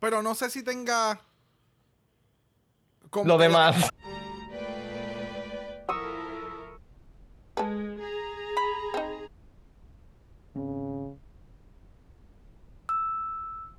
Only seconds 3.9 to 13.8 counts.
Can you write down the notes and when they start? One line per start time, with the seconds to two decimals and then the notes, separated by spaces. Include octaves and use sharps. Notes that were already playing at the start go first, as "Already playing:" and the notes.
4.03 D2 G3 A#5
4.51 A#2 G#3 A3 B4 D5 G5
5.89 F3 E4 A4 A#4 C#6 D#6 E6
7.57 G#3 A4 B4
8.00 G#4 A#5
8.57 B5
8.94 C4 D#4
10.56 G#1 C#3 C4 C#4
12.89 E6